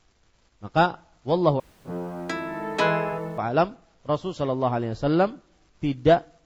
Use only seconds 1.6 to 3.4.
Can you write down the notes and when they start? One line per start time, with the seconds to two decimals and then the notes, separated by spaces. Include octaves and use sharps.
1.84 F2
2.29 D#3 G#3 E4 A4
2.78 E3 E4 G#4 D#5 B5 C6 F#6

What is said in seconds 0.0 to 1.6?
Maka wallahu